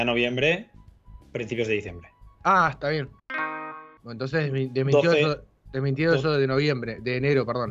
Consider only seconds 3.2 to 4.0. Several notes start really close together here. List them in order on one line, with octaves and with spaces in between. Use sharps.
C4 D#4 D#3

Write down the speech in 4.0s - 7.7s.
Entonces desmintió, 12. Desmintió eso de noviembre, de enero, perdón.